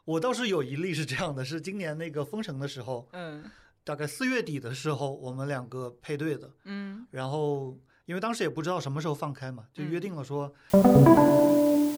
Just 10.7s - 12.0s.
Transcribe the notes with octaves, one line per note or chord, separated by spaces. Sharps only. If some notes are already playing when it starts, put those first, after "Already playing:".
G3
B3
C#3
E4
D4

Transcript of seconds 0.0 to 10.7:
我倒是有一例是这样的，是今年那个封城的时候，嗯，大概四月底的时候，我们两个配对的，嗯，然后。因为当时也不知道什么时候放开嘛，就约定了说